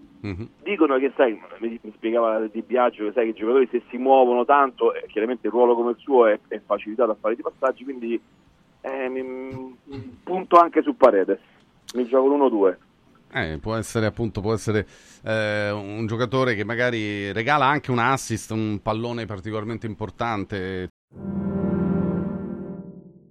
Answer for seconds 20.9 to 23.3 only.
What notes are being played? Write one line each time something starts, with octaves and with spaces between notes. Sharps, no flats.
F#1 D#2 F3 G3